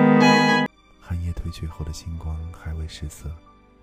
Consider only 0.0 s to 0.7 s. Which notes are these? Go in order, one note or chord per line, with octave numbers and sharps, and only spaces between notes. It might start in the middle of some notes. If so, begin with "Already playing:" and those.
Already playing: D#3 G#3 B3
G#5 B5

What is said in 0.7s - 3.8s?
寒夜褪去后的星光还未失色，